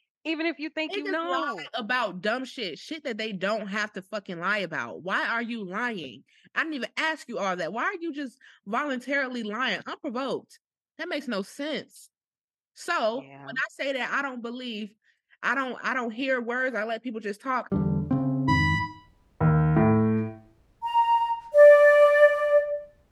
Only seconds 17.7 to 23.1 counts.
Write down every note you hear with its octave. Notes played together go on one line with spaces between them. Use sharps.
E2 D3 G3
C#3 C4
F2 G#2 D#3 B5
D#2
A2
A#5
D5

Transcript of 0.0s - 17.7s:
Even if you think Niggas you know about dumb shit, shit that they don't have to fucking lie about. Why are you lying? I didn't even ask you all that. Why are you just voluntarily lying unprovoked? That makes no sense. So yeah. when I say that I don't believe, I don't, I don't hear words. I let people just talk.